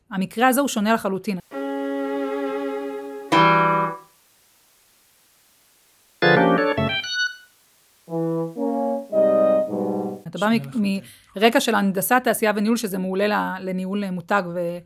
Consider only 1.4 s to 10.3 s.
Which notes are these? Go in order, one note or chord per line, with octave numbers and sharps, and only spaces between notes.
C#4 G#4
E3 G3 F#4
D3 F3 F4 G#4 B4 A6
F3 A#3 C#4 D4 G4
D4 A4 C#5
F#2 C#3 A3 E5
G5
F#6
E3
A#3 C#4
G#2 C3 G3 D#5
G#2 B2 G3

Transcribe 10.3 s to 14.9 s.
אתה בא מרקע של הנדסת תעשייה וניהול, שזה מעולה לניהול מותג